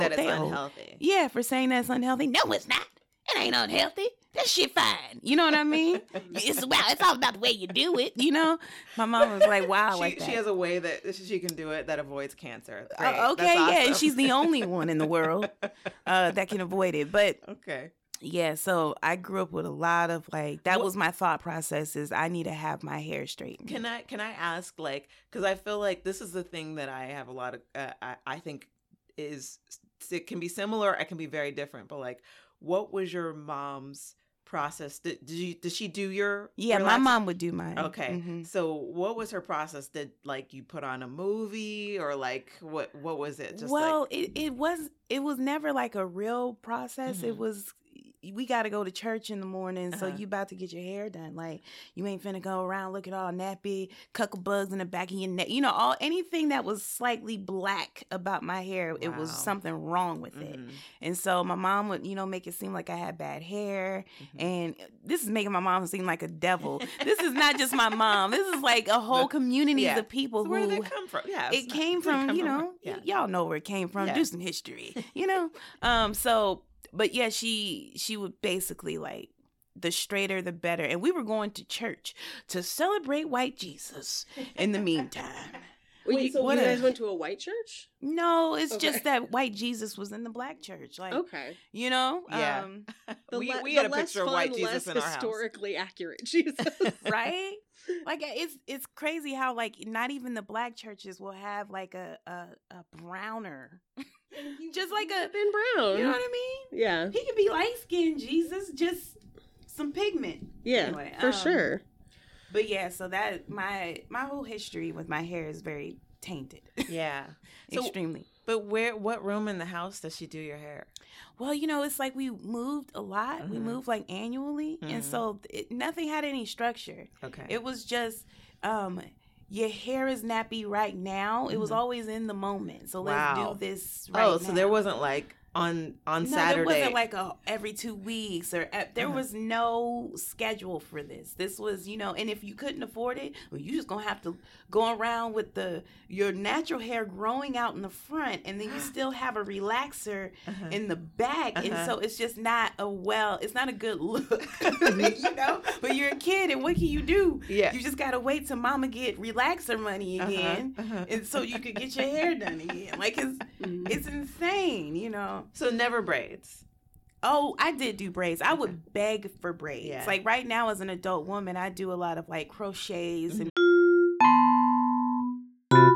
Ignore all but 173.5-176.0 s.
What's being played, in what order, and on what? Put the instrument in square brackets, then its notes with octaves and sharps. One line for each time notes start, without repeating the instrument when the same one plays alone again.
[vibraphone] F4
[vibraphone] B3 [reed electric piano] A5 C6
[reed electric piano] C3 A6 [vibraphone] F4 F#4 B5